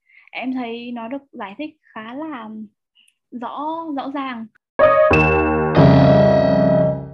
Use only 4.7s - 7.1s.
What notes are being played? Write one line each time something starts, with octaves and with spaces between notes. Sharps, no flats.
C#5 D#5 D#6
D#2 E7
C2 F2 C#3 D#5 E5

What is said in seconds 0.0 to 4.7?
em thấy nó được giải thích khá là rõ rõ ràng.